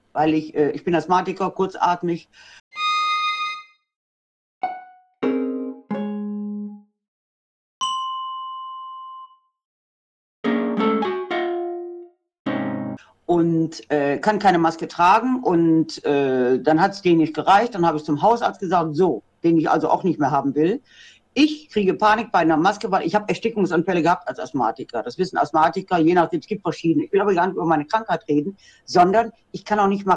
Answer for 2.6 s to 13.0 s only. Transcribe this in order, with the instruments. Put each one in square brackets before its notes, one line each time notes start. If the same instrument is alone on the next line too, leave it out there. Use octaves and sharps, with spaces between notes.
[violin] D#6 C7
[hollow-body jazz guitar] F#5
C4 C#4 D#4 G#4 A#4
G#3 C#5
[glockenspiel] C6 F#7
[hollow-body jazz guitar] A#3 C#4 D4 G#4 A#4
G#3 A3 C#4 A4
F#4 G#5
F4 D#5 F5 F#5
G#2 C3 C#4 D#4